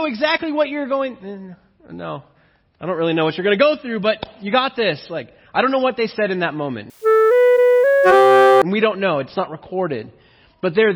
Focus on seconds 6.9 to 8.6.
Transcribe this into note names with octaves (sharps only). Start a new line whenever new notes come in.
A4
B4
B4
C#5
F#4
G4 C5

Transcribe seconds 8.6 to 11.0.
and we don't know. It's not recorded. But they're